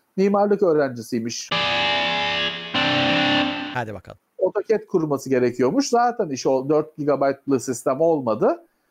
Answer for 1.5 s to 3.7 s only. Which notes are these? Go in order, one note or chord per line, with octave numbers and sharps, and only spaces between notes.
G#4 D5
C4 D4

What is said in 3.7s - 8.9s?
Hadi bakalım. AutoCAD kurması gerekiyormuş. Zaten iş o 4 GB'lı sistem olmadı.